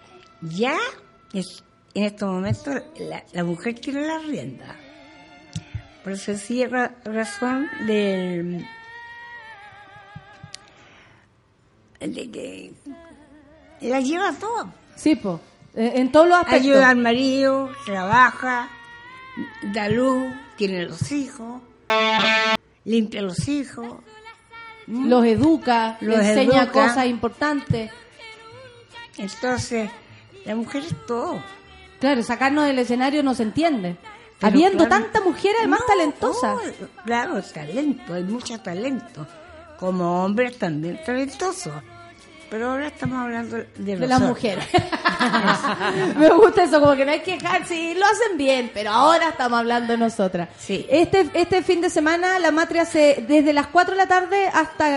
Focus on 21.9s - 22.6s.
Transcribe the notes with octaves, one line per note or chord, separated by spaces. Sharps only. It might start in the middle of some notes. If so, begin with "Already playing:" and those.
Already playing: A3
G3
A3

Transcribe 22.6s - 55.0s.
limpia los hijos. Los educa, Los enseña educa. cosas importantes. Entonces, la mujer es todo. Claro, sacarnos del escenario no se entiende. Pero Habiendo claro- tanta mujer además No, talentosa. oh, claro, talento, hay mucho talento. Como hombres también talentosos. Pero ahora estamos hablando de, de los las mujeres. Me gusta eso, como que no hay que dejar, sí, lo hacen bien, pero ahora estamos hablando de nosotras. Sí. Este, este fin de semana la matria se, desde las 4 de la tarde hasta,